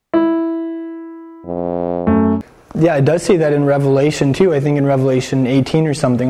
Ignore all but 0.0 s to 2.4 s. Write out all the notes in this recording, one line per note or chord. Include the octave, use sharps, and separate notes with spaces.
E4
F2
F#2 A3